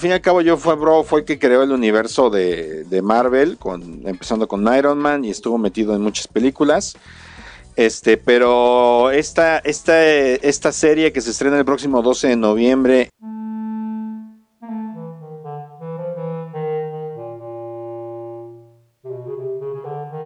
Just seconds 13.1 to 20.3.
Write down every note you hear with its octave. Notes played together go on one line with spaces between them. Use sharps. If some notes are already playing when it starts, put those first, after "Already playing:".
A3
A#3
A3
E3
D#3
D3
E3
F3
E3
D#3
D#3
A#2
A#2
C3
B2
C#3
C3
C#3
C#3
D3
D#3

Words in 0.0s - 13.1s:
fin y al cabo, John Favreau fue el que creó el universo de, de Marvel, con, empezando con Iron Man y estuvo metido en muchas películas. Este, pero esta, esta, esta serie que se estrena el próximo 12 de noviembre